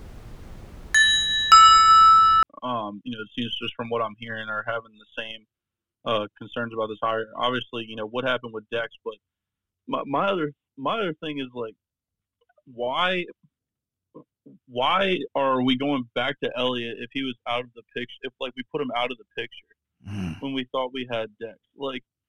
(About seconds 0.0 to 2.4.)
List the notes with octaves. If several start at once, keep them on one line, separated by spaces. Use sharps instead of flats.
A6
E6